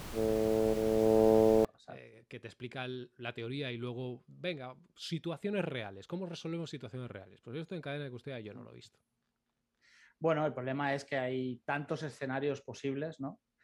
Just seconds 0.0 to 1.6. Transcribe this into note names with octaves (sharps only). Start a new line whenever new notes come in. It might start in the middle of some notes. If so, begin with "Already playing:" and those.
A2
A2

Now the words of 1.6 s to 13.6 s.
eh, que te explican la teoría y luego, venga, situaciones reales. ¿Cómo resolvemos situaciones reales? Pues esto en cadena de custodia yo no lo he visto. Bueno, el problema es que hay tantos escenarios posibles, ¿no?